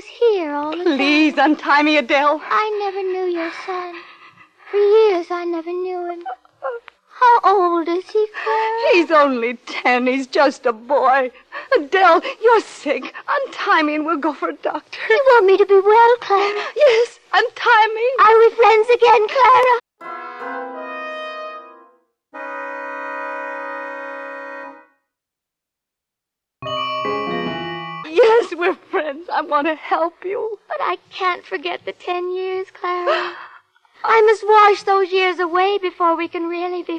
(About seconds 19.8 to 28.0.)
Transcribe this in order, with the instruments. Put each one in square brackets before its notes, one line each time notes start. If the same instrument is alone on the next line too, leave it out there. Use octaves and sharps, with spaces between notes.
[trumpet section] B3 G#4 C5 [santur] E4 F4
[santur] A#3 C4 B4
[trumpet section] D#5
[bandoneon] C#4 D#4 B4 D#5
[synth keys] C3 D#5 [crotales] C#6 F#7
[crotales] C#6 D6 D7
[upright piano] G#3 C#4 [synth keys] G#4 C5 [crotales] B6
[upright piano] F3 G#3 B3 [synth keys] F4 A#6
[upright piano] E3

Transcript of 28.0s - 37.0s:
Yes, we're friends. I want to help you. But I can't forget the ten years, Clara. I must wash those years away before we can really be oh,